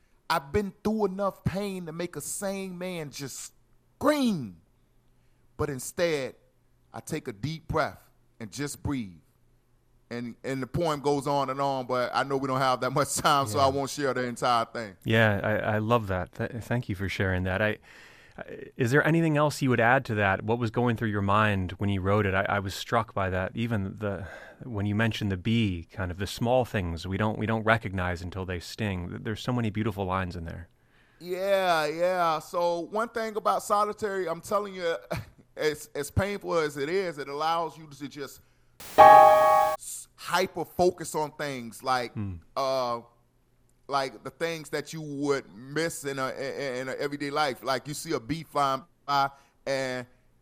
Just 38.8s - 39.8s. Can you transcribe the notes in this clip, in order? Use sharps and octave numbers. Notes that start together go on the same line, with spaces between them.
D#5 G5 G#5 C#6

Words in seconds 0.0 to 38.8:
I've been through enough pain to make a sane man just scream. But instead, I take a deep breath and just breathe and and the poem goes on and on, but I know we don't have that much time, yeah. so I won't share the entire thing. Yeah, I, I love that. Th- thank you for sharing that. I, is there anything else you would add to that? What was going through your mind when you wrote it? I, I was struck by that. Even the when you mentioned the bee, kind of the small things we don't we don't recognize until they sting. There's so many beautiful lines in there. Yeah, yeah. So one thing about solitary, I'm telling you, as as painful as it is, it allows you to just